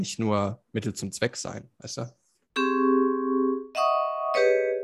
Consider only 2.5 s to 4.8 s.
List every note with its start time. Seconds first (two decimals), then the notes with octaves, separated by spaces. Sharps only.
2.56 C4 G4 G#4 C#6
3.75 D#5 E5 F#5 C#6 D#6
4.34 G4 G#4 B4 C#5 D#5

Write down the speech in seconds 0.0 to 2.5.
nicht nur Mittel zum Zweck sein, weißt du?